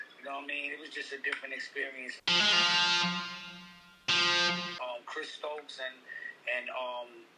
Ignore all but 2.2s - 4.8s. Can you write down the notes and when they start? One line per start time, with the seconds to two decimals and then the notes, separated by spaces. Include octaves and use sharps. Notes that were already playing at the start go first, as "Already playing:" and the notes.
2.28 F3
2.40 G#3
2.53 F3
4.10 F3